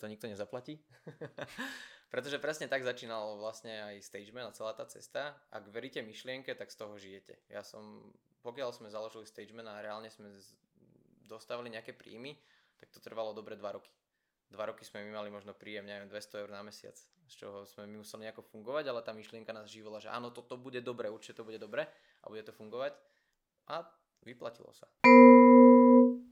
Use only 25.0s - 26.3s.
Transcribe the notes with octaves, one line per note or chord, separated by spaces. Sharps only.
B3 A#4 C5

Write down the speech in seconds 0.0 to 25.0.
to nikto nezaplatí. pretože presne tak začínal vlastne aj Stageman a celá tá cesta. Ak veríte myšlienke, tak z toho žijete. Ja som, pokiaľ sme založili Stageman a reálne sme dostávali nejaké príjmy, tak to trvalo dobre 2 roky dva roky sme my mali možno príjem, neviem, 200 eur na mesiac, z čoho sme my museli nejako fungovať, ale tá myšlienka nás živila, že áno, toto bude dobre, určite to bude dobre a bude to fungovať. A vyplatilo sa.